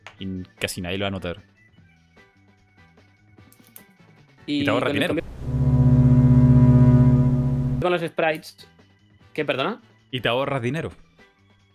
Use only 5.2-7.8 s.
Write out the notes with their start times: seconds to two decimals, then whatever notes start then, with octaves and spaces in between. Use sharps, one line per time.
5.41 C#2 B2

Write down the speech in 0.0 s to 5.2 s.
y casi nadie lo va a notar. Y, te ahorras con, en dinero.